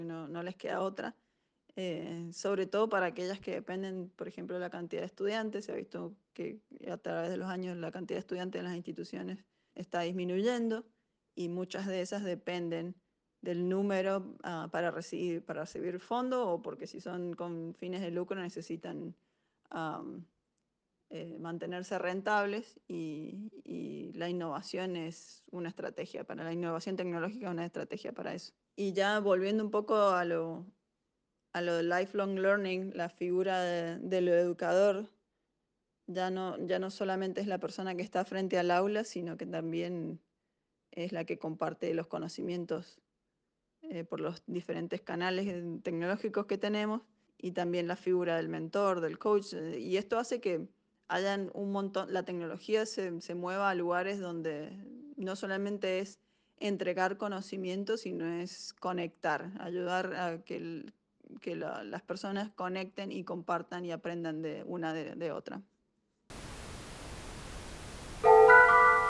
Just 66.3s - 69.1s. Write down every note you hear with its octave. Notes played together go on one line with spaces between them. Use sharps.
A4 B4 F5 G5 A5
B5 F6 F#6 B6
D6 B6